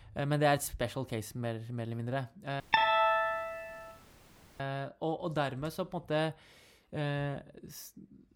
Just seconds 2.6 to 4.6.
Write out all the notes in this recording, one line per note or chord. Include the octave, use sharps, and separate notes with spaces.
E5 A5